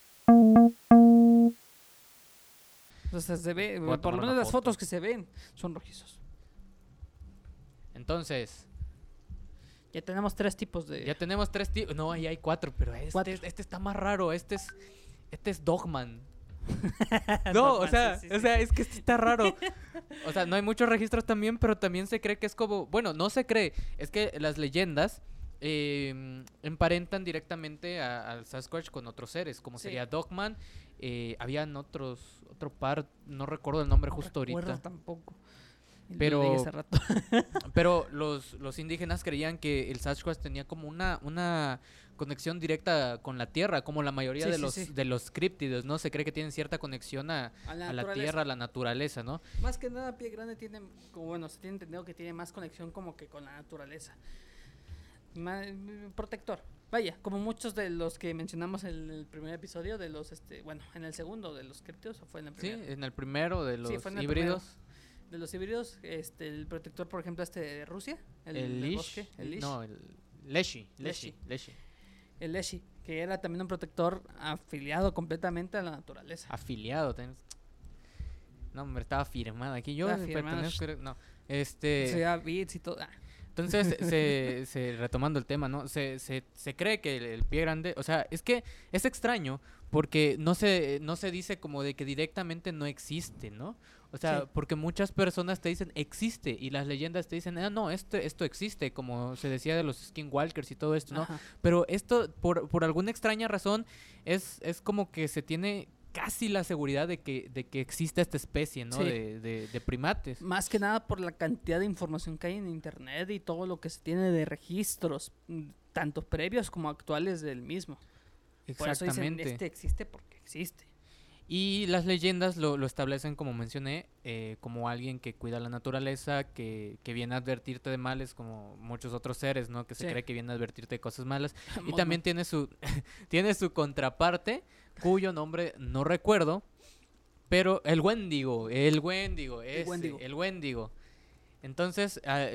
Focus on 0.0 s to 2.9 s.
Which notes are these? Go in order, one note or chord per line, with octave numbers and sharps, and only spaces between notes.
A#3
A3
A#3
A#3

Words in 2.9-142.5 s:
O sea, se ve, por lo menos las foto. fotos que se ven son rojizos. Entonces, Ya tenemos tres tipos de... ya tenemos tres tipos. No, ahí hay cuatro, pero este, Cuatro. este está más raro. Este es, este es Dogman. No, o sea, sí, sí, o sí. sea, es que sí está raro. O sea, no hay muchos registros también, pero también se cree que es como, bueno, no se cree, es que las leyendas eh, emparentan directamente a- al Sasquatch con otros seres, como Sí. sería Dogman. eh, habían otros, otro par, no recuerdo el nombre No justo recuerdo ahorita. tampoco. Pero- rato. Pero los, los indígenas creían que el Sasquatch tenía como una, una conexión directa con la tierra, como la mayoría Sí, de, sí, los, sí. de los críptidos, ¿no? Se cree que tienen cierta conexión a, A la a la naturaleza. tierra, a la naturaleza, ¿no? Más que nada, Pie Grande tiene, como bueno, se tiene entendido que tiene más conexión como que con la naturaleza. Protector. Vaya, como muchos de los que mencionamos en el primer episodio, de los, este, bueno, en el segundo de los criptidos, o fue en el Sí, primero. en el primero de los Sí, fue en el híbridos. De los híbridos, este, el protector, por ejemplo, este de Rusia, el, El, del Lish. bosque, el Lish, No, el Leshi. Leshi. Leshi. El Leshi, que era también un protector afiliado completamente a la naturaleza. Afiliado. tenés- No, hombre, estaba firmado aquí. Yo pertenezco. No. Este. Se llama Beats y todo. ah. Entonces, se, se- retomando el tema, ¿no? Se, se, se cree que el, el pie grande, o sea, es que es extraño porque no se, no se dice como de que directamente no existe, ¿no? O sea, Sí. porque muchas personas te dicen existe y las leyendas te dicen, ah, no, esto, esto existe, como se decía de los skinwalkers y todo esto, ¿no? Ajá. Pero esto, por, por alguna extraña razón, es, es como que se tiene casi la seguridad de que, de que existe esta especie, ¿no? Sí. De, de, de primates. Más que nada por la cantidad de información que hay en internet y todo lo que se tiene de registros, mm, tanto previos como actuales del mismo. Por eso dicen, Exactamente. este existe porque existe. Y las leyendas lo, lo establecen, como mencioné, eh, como alguien que cuida la naturaleza, que, que viene a advertirte de males, como muchos otros seres, ¿no? Que se Sí. cree que viene a advertirte de cosas malas. Y también tiene su, tiene su contraparte, cuyo nombre no recuerdo, pero el Wendigo, el Wendigo, ese, Wendigo. el Wendigo. Entonces, ah,